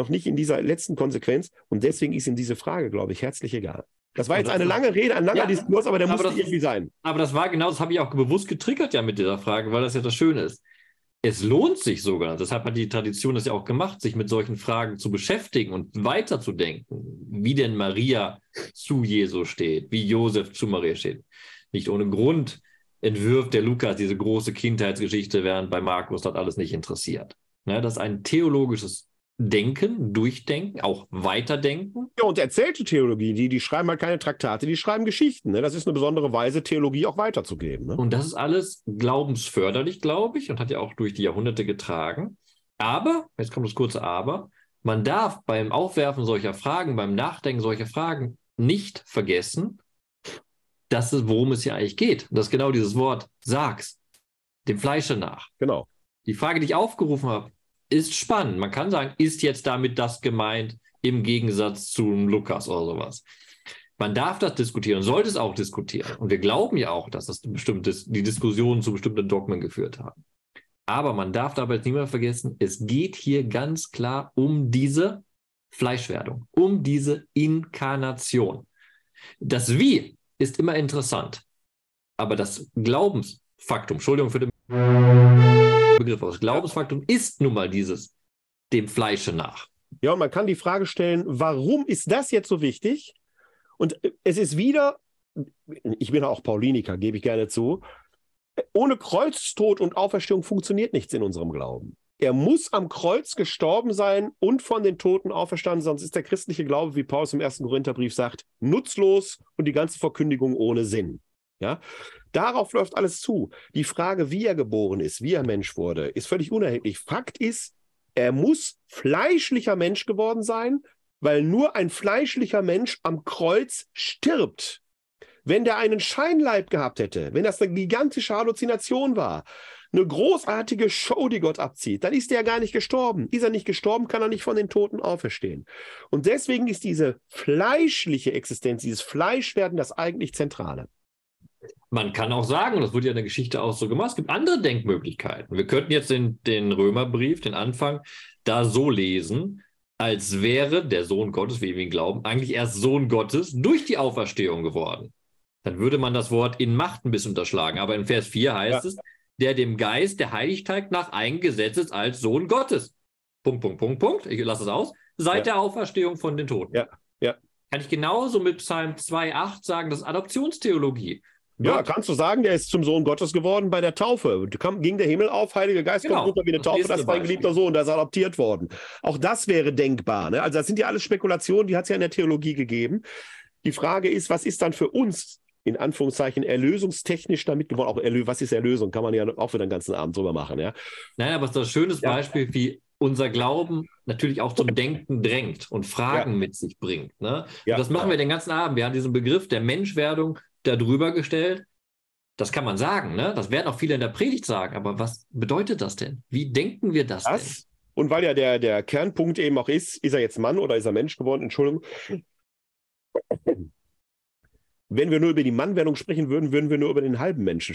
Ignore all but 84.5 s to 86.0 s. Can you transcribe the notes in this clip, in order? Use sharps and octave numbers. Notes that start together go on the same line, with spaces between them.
B2
A4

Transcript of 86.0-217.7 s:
Begriff, aber das Glaubensfaktum ist nun mal dieses dem Fleische nach. Ja, und man kann die Frage stellen, warum ist das jetzt so wichtig? Und es ist wieder, ich bin auch Pauliniker, gebe ich gerne zu, ohne Kreuztod und Auferstehung funktioniert nichts in unserem Glauben. Er muss am Kreuz gestorben sein und von den Toten auferstanden, sonst ist der christliche Glaube, wie Paulus im ersten Korintherbrief sagt, nutzlos und die ganze Verkündigung ohne Sinn. Ja, darauf läuft alles zu. Die Frage, wie er geboren ist, wie er Mensch wurde, ist völlig unerheblich. Fakt ist, er muss fleischlicher Mensch geworden sein, weil nur ein fleischlicher Mensch am Kreuz stirbt. Wenn der einen Scheinleib gehabt hätte, wenn das eine gigantische Halluzination war, eine großartige Show, die Gott abzieht, dann ist er gar nicht gestorben. Ist er nicht gestorben, kann er nicht von den Toten auferstehen. Und deswegen ist diese fleischliche Existenz, dieses Fleischwerden das eigentlich Zentrale. Man kann auch sagen, und das wird ja in der Geschichte auch so gemacht, es gibt andere Denkmöglichkeiten. Wir könnten jetzt den, den Römerbrief, den Anfang, da so lesen, als wäre der Sohn Gottes, wie wir ihn glauben, eigentlich erst Sohn Gottes durch die Auferstehung geworden. Dann würde man das Wort in Macht ein bisschen unterschlagen. Aber in Vers 4 heißt ja. es, der dem Geist der Heiligkeit nach eingesetzt ist als Sohn Gottes. Punkt, Punkt, Punkt, Punkt. Ich lasse es aus. Seit ja. der Auferstehung von den Toten. Ja, ja. Kann ich genauso mit Psalm 2,8 sagen, das ist Adoptionstheologie. Ja, Gott. kannst du sagen, der ist zum Sohn Gottes geworden bei der Taufe. Kam, ging der Himmel auf, Heiliger Geist genau. kommt runter wie eine Taufe, das ist mein geliebter Sohn, der ist adoptiert worden. Auch das wäre denkbar. Ne? Also das sind ja alles Spekulationen, die hat es ja in der Theologie gegeben. Die Frage ist, was ist dann für uns in Anführungszeichen erlösungstechnisch damit geworden? Auch Erlö was ist Erlösung? Kann man ja auch wieder den ganzen Abend drüber machen. Ja? Naja, aber es ist ein schönes ja. Beispiel, wie unser Glauben natürlich auch zum Denken drängt und Fragen ja. mit sich bringt. Ne? Ja, das machen wir den ganzen Abend. Wir haben diesen Begriff der Menschwerdung darüber gestellt. Das kann man sagen, ne? Das werden auch viele in der Predigt sagen. Aber was bedeutet das denn? Wie denken wir das, das denn? Und weil ja der, der Kernpunkt eben auch ist, ist er jetzt Mann oder ist er Mensch geworden? Entschuldigung. Wenn wir nur über die Mannwerdung sprechen würden, würden wir nur über den halben Menschen